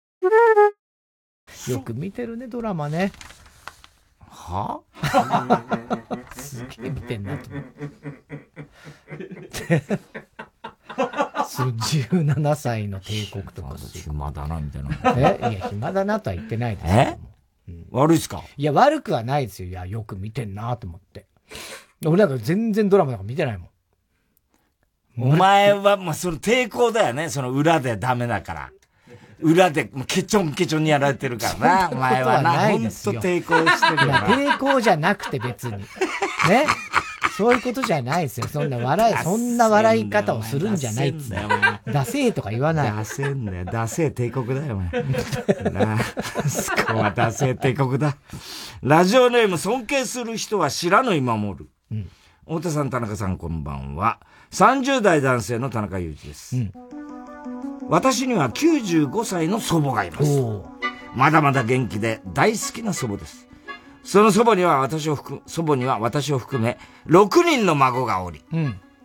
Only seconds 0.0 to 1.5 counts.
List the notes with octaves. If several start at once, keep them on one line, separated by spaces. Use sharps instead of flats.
F#4
A4
A#4
A4
G#4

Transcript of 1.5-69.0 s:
よく見てるね、ドラマね。は？すげえ見てんなと思って。その17歳の帝国とか 暇だな、みたいな。え？いや、暇だなとは言ってないですえ、うん、悪いっすか？いや、悪くはないですよ。いや、よく見てんなと思って。俺なんか全然ドラマなんか見てないもん。お前は、まあ、その抵抗だよね。その裏でダメだから。裏で、ケチョンケチョンにやられてるからな、お前はな。ほんと抵抗してるよな。抵抗じゃなくて別に。ね。そういうことじゃないですよ。そんな笑い、そんな笑い方をするんじゃないっつうダセーとか言わない。ダセーんだよ。ダセー帝国だよ、お前。なあ、そこはダセー帝国だ。ラジオネーム尊敬する人は知らぬ今守る。うん、太田さん、田中さん、こんばんは。30代男性の田中裕二です。うん 私には95歳の祖母がいます。まだまだ元気で大好きな祖母です。その祖母には私を含祖母には私を含め6人の孫がおり、うん、